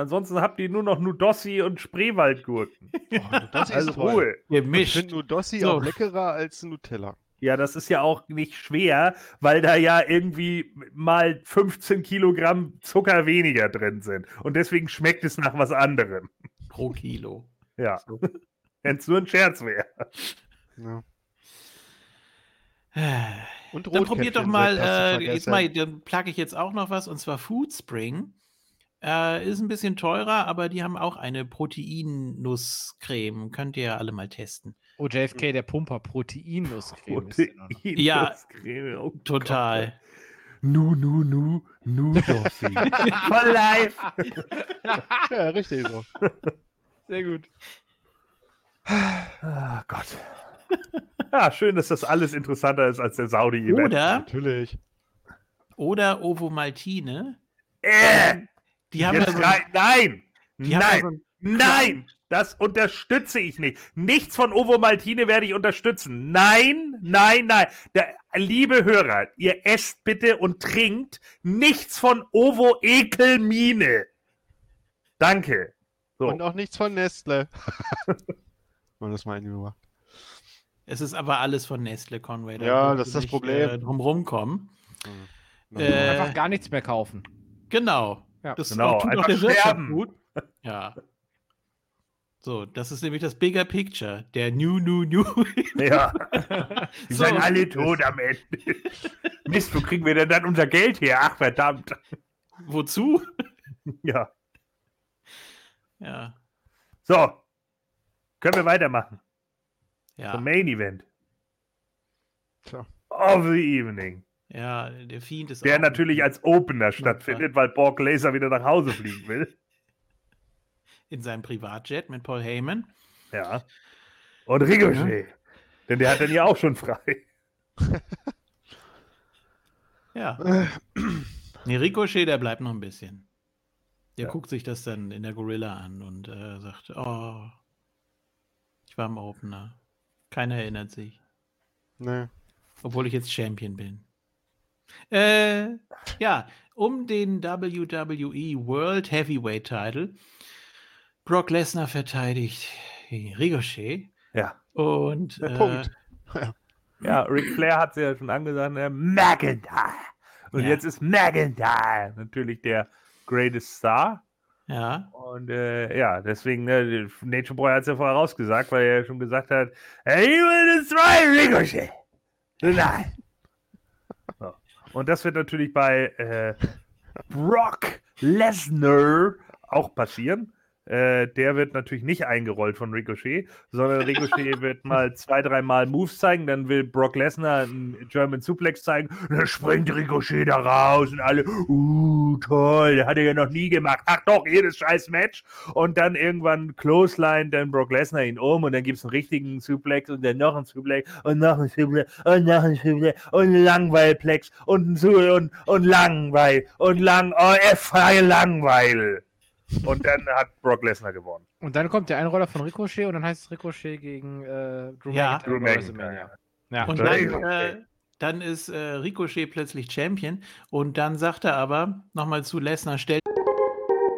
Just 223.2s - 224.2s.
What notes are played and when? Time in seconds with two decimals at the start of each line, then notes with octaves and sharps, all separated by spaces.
223.26 G#4
223.36 G4 A#4
223.47 G#4 C5
223.58 G#4 C5
223.89 G4 A#4